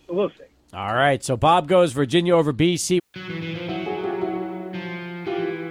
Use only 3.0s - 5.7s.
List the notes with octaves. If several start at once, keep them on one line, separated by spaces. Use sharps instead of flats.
F#3
E3
E3
F3
F#3 E4 F#4
F#4 G#4
F4 G4
E4 F#4
F3
E3 F4 G4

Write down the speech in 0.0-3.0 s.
So we'll see. All right. So Bob goes Virginia over BC.